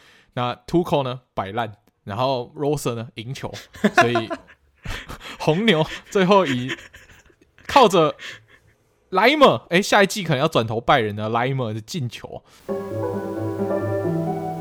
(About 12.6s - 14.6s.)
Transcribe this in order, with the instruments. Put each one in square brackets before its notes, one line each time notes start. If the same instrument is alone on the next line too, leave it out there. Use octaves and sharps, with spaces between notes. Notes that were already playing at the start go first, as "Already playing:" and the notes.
[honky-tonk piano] G3 C#5
A2
B4
G3
A2 C#5
G3
D5
A2
E3 E5
G3 F#5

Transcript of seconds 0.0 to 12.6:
那 Tuchel 呢摆烂，然后 Rose 呢赢球，所以红牛最后以靠着。莱姆，哎，下一季可能要转投拜仁的莱姆的进球